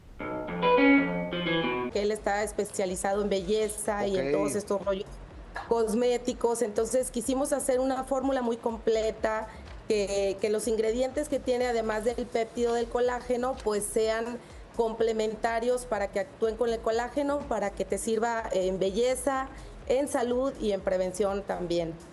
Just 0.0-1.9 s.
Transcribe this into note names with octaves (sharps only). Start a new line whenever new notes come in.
B1
F2
B4
C#4
F2
F3
E3
B2